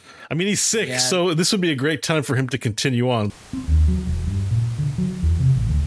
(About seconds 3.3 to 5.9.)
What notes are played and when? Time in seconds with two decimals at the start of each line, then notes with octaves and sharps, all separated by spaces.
3.53 C4
3.68 D#2
3.88 F#3
4.07 E1
4.27 G2
4.51 A#2
4.78 D3
4.98 F#3
5.23 E2
5.40 C3
5.55 A1
5.69 D2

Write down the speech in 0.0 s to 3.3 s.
I mean, he's sick, Yeah. so this would be a great time for him to continue on.